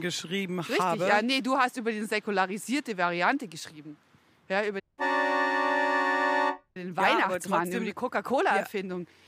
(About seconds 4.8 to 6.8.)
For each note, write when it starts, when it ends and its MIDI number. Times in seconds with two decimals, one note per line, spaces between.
5.00 6.49 61
5.00 6.49 62
5.00 6.49 66
5.00 6.49 74
5.00 6.49 81
5.00 6.49 82